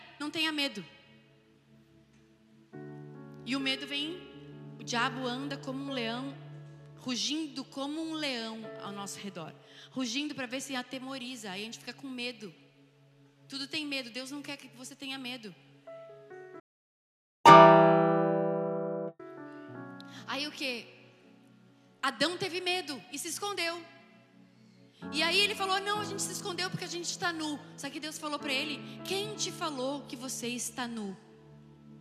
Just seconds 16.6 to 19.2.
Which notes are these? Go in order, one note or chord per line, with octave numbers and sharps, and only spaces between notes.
E3 G3 D5 A#5